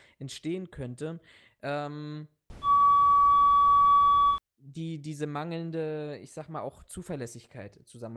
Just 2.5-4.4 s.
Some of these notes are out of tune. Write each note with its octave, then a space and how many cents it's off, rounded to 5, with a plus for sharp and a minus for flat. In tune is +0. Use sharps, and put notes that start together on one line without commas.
C#6 +45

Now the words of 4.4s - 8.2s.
die, diese mangelnde, ich sag mal, auch Zuverlässigkeit zusammen.